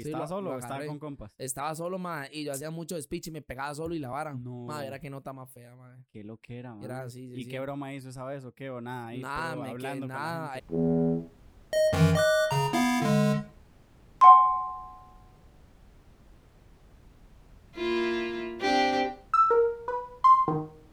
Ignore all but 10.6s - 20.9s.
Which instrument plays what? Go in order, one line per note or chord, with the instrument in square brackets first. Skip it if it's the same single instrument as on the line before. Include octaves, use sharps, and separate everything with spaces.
[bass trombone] E2
[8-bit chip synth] D#5
F#2 D#3 E3
D#5 D6 F#6
C#3 A#5
B3 E4 F5
D3 G#3
[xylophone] F#5 G#5 C6
[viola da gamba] A#3 E4 F4
C4 D4 G4
[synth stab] E6
A#4
B4
C6
D#3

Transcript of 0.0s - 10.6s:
¿Y Sí, estaba lo- solo lo o estaba con compas? Estaba solo, madre, y yo hacía mucho speech y me pegaba solo y la vara. No. Madre, era que nota más fea, madre. Qué lo que era, man. Era así, sí, ¿Y sí. qué broma hizo esa vez o qué? ¿O nada? Ahí, nada, me hablando nada.